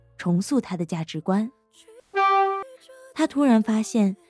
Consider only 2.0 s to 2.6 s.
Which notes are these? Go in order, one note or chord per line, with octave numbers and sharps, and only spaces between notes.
G4